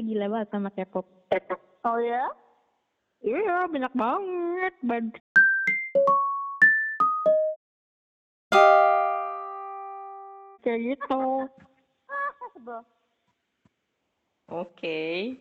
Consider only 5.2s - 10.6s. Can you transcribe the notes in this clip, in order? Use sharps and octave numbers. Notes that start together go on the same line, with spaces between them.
G6
C7
C#5
C#6
A6
D#6
D#5
G4 D#5 F5